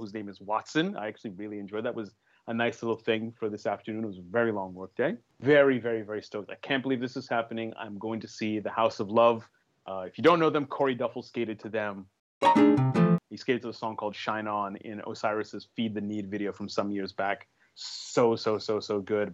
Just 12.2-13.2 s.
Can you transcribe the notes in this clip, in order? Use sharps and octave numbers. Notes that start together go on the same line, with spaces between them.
C#5 D#5 G#5 A#5
A3 D4 D#4 G#4
C3
E3 F3 A3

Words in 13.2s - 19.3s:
He skated to a song called Shine On in Osiris's Feed the Need video from some years back. So, so, so, so good.